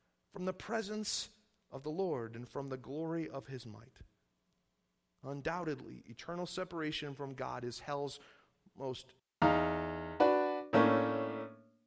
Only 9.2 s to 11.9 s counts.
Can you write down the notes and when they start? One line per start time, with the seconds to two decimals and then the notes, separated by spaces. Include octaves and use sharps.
9.42 E2 D#4 F5 A#5
10.20 D4 F#4 B4 D5
10.73 A2 A3 A#3 C#4 D4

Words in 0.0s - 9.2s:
from the presence of the Lord and from the glory of his might. Undoubtedly, eternal separation from God is hell's most